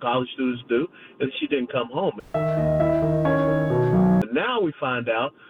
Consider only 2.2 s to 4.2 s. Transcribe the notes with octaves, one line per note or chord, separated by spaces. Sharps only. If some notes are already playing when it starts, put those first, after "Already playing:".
D#3 E5
D#2 D#5
E4 E5
D#3 D#5
C#4 C#5
D#3
B2
B1